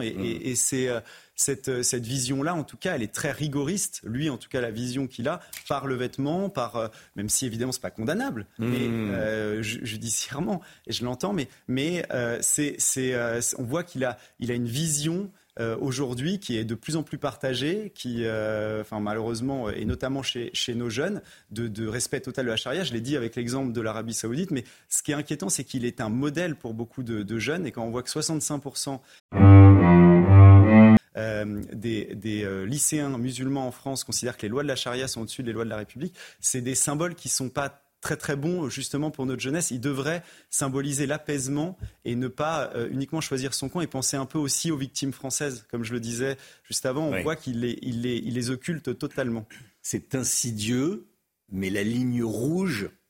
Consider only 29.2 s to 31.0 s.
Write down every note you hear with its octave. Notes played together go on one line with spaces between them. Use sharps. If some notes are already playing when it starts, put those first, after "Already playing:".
G2
F2
G2
A2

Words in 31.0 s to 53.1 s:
euh, des, des euh, lycéens musulmans en France considèrent que les lois de la charia sont au-dessus des lois de la République, c'est des symboles qui ne sont pas très très bon justement pour notre jeunesse. Il devrait symboliser l'apaisement et ne pas euh, uniquement choisir son camp et penser un peu aussi aux victimes françaises. Comme je le disais juste avant, on voit qu'il les, il les, il les occulte totalement. C'est insidieux, mais la ligne rouge